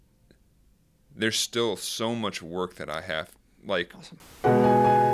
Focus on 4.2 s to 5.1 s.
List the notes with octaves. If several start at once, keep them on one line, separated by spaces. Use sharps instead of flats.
B2 G#3 B3 F#5
G#5
G#5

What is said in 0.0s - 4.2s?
there's still so much work that I have. Like,